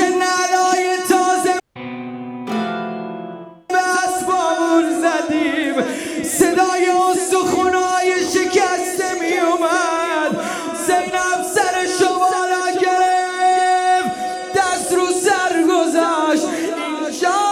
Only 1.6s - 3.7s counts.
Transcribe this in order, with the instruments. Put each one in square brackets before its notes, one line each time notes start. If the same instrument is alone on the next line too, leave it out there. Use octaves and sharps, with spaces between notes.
[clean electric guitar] B2 B3 C4
[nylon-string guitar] E3 A3 G4 [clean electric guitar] F3 E4 [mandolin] D4 F#4 F5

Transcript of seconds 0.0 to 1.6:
نلای تازه